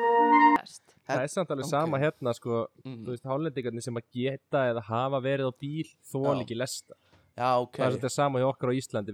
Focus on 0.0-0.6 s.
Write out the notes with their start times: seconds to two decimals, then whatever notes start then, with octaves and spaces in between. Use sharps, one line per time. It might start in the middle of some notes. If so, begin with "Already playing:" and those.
Already playing: A#3 A#5
0.19 D4
0.33 C6
0.40 A#5